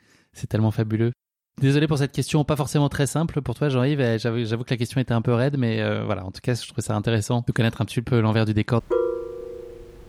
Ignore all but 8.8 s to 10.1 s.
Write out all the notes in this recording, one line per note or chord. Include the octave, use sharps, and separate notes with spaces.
F4 F#4 A#4 B4 D6